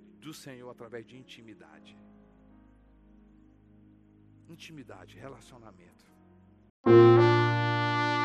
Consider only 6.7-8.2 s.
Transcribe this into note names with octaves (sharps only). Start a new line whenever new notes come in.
A#2 C4
D4